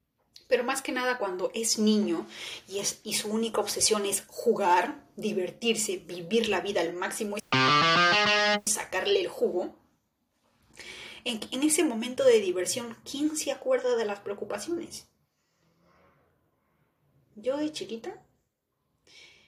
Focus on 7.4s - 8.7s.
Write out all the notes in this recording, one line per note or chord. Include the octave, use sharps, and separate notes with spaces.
C3
D3
E3
F3
G#3
G#3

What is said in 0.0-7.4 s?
Pero más que nada cuando es niño y, es, y su única obsesión es jugar, divertirse, vivir la vida al máximo y